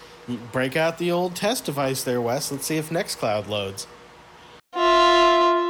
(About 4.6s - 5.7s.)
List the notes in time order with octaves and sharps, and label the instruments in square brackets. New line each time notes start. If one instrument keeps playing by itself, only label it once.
[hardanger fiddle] F4 E5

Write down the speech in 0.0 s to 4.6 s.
Break out the old test device there, Wes. Let's see if Nextcloud loads.